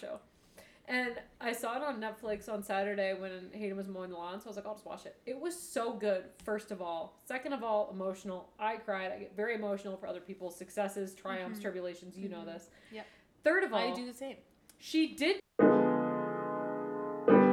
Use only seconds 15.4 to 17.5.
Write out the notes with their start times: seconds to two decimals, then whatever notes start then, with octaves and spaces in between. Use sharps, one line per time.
15.59 D3 F3 G#3 B3
17.28 D3 G3 B3